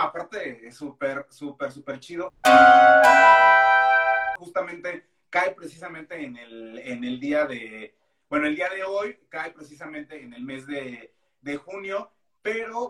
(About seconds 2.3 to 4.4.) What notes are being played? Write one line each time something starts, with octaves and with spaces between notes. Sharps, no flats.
C4 C#4 D#5 F#5
B4 E5 G5